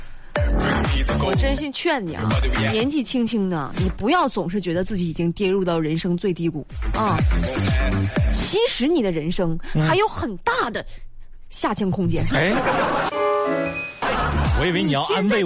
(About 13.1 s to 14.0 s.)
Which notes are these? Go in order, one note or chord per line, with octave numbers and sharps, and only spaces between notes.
D4 G#4 D5 C6
E3 C#4 E5
D#7